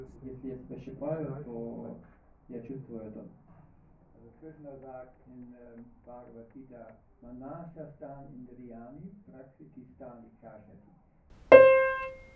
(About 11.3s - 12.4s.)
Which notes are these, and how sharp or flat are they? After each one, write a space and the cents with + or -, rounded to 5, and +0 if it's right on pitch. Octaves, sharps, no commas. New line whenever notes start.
C5 +15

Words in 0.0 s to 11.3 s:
если я себя щипаю, то я чувствую это. Also Krishna sagt in ähm, Bhagavad Gita, Manashastan Indriyani Prakritistan Ikashati.